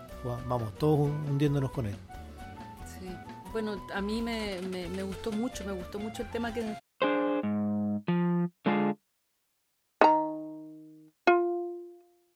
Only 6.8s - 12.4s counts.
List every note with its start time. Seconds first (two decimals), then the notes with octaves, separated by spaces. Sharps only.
7.02 D4 G#4 C5
7.43 G#2
8.08 F3
8.66 D3 G#3 D4 F4 G#4
10.01 D#3 A#5
11.27 F4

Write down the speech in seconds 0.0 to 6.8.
Vamos, todos hundiéndonos con él. Sí. Bueno, a mí me, me- me gustó mucho, me gustó mucho el tema que nos